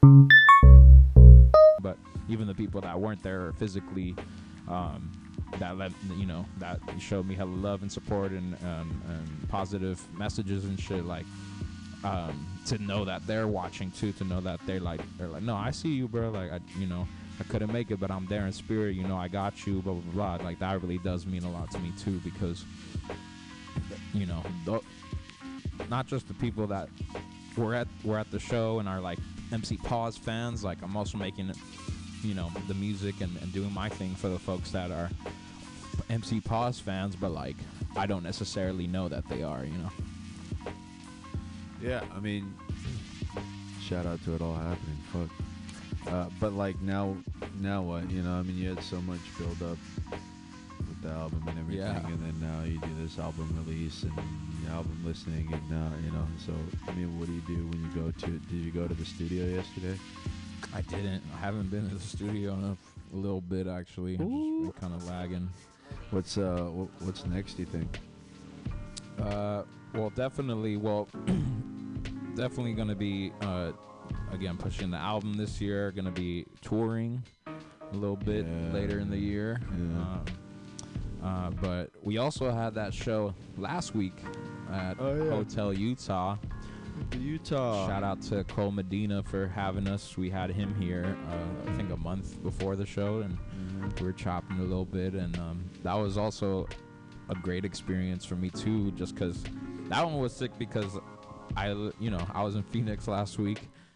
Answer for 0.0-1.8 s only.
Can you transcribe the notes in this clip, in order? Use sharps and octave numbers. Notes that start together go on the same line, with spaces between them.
C#3
A6
C#6
C2
B1
D#5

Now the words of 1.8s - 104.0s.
But even the people that weren't there physically, um, that let you know that showed me hella love and support and um, and positive messages and shit like. Um, to know that they're watching too, to know that they're like, they're like, no, I see you, bro. Like, I, you know, I couldn't make it, but I'm there in spirit. You know, I got you. Blah blah blah. Like that really does mean a lot to me too, because you know, not just the people that were at were at the show and are like MC Pause fans. Like I'm also making you know, the music and, and doing my thing for the folks that are MC Pause fans, but like I don't necessarily know that they are. You know. Yeah, I mean, shout out to it all happening. Fuck. Uh, but like now, now what? You know, I mean, you had so much build up with the album and everything, Yeah. and then now you do this album release and album listening, and now you know. So I mean, what do you do when you go to? Did you go to the studio yesterday? I didn't. I haven't been to the studio in a little bit actually. Just kind of lagging. What's uh, what's next? Do you think? Uh, well, definitely. Well, definitely gonna be uh, again pushing the album this year. Gonna be touring a little bit Yeah. later in the year. Yeah. Um, uh, but we also had that show last week at Oh, yeah. Hotel Utah. Utah. Shout out to Cole Medina for having us. We had him here, uh, I think, a month before the show, and we were chopping a little bit. And um, that was also a great experience for me too, just because that one was sick because I, you know, I was in Phoenix last week,